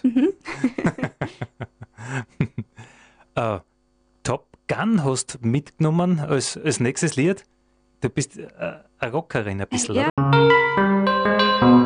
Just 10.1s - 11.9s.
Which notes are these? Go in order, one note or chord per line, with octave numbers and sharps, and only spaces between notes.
C#3
A#4
B5
G3
C5
G#3
C5
B2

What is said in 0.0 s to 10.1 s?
Mhm. äh, Gun hast mitgenommen als, als nächstes Lied. Du bist äh, eine Rockerin ein bisschen, ja, oder?